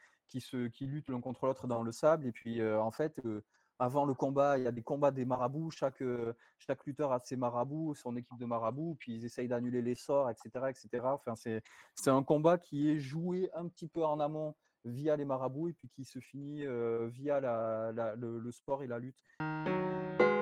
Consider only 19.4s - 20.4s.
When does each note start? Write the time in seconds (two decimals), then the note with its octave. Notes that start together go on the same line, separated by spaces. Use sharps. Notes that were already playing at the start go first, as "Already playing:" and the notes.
Already playing: D#3
19.66 F#3
20.19 G#3 F#4 B4 F#5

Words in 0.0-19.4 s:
qui, se, qui luttent l'un contre l'autre dans le sable. Et puis, en fait, avant le combat, il y a des combats des marabouts. Chaque, chaque lutteur a ses marabouts, son équipe de marabouts, puis ils essayent d'annuler les sorts, etc. etc. Enfin, c'est, c'est un combat qui est joué un petit peu en amont via les marabouts et puis qui se finit via le, sport et la lutte.